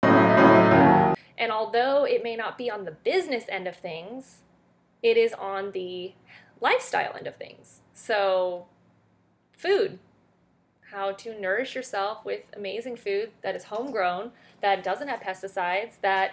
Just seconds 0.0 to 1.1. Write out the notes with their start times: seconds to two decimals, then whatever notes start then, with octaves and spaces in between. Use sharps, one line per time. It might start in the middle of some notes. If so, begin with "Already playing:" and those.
0.03 A2 F#3 C#4 E4 D#5
0.16 E5
0.30 D#5
0.37 A2 F#3 C#4 E4
0.71 D#2 D#3 F#3 C#4 E4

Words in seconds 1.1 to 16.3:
And although it may not be on the business end of things, it is on the lifestyle end of things. So, food, how to nourish yourself with amazing food that is homegrown, that doesn't have pesticides, that